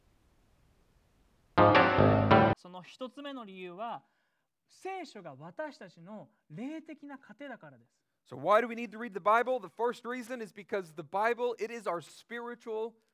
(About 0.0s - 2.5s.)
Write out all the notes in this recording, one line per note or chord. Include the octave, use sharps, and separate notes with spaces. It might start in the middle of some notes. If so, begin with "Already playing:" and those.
G#2 F3
C4 D4 F#4 G4 C#5 D5
G#1
A2 D3 G3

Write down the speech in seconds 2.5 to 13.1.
その一つ目の理由は聖書が私たちの霊的な糧だからです。So why do we need to read the Bible? The first reason is because the Bible it is our spiritual